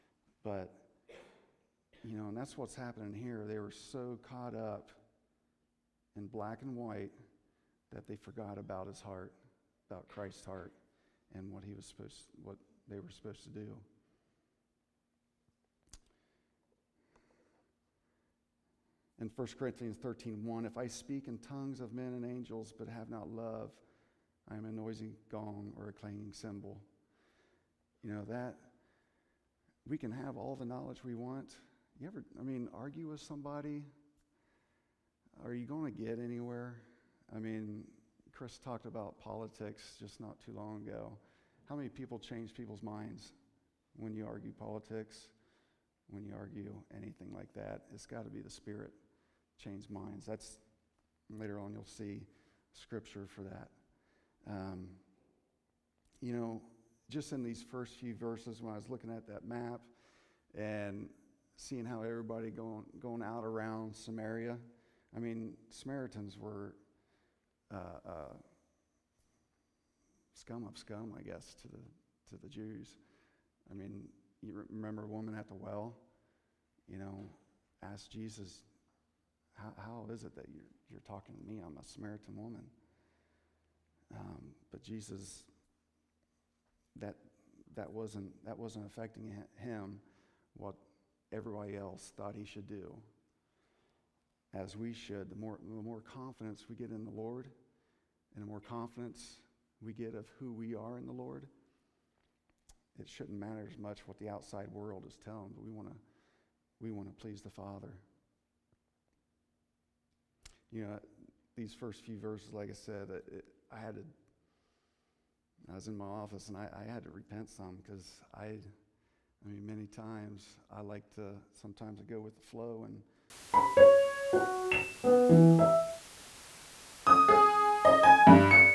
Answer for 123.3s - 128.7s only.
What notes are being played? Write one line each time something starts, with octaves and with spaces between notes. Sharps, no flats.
B5
C#5
F#4
E7
B3
E3
E5
D#6
G#4
D#5
G#5
G2
C#7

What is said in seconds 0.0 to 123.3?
But, you know, and that's what's happening here. They were so caught up in black and white that they forgot about his heart, about Christ's heart, and what he was supposed, what they were supposed to do. in 1 Corinthians 13 1, if I speak in tongues of men and angels but have not love, I am a noisy gong or a clanging cymbal. You know, that we can have all the knowledge we want. You ever, I mean, argue with somebody? Are you going to get anywhere? I mean, Chris talked about politics just not too long ago. How many people change people's minds when you argue politics, when you argue anything like that? It's got to be the Spirit change minds. That's later on, you'll see scripture for that. Um, you know, just in these first few verses, when I was looking at that map and seeing how everybody going, going out around Samaria, I mean, Samaritans were uh, uh, scum of scum, I guess, to the, to the Jews. I mean, you remember a woman at the well, you know, asked Jesus, how, how is it that you're, you're talking to me? I'm a Samaritan woman. Um, but Jesus, that, that, wasn't, that wasn't affecting him what everybody else thought he should do. As we should, the more, the more confidence we get in the Lord, and the more confidence we get of who we are in the Lord, it shouldn't matter as much what the outside world is telling, but we want to we want to please the Father. You know, these first few verses, like I said, it, I had to, I was in my office and I, I had to repent some because I, I mean, many times I like to, sometimes I go with the flow and,